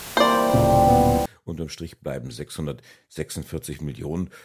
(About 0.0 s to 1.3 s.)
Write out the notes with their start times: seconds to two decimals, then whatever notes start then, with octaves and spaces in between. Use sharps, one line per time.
0.17 C3 E3 G3 A#3 C5 D5
0.54 D1 F2 A#2 C#3 C4
0.87 B3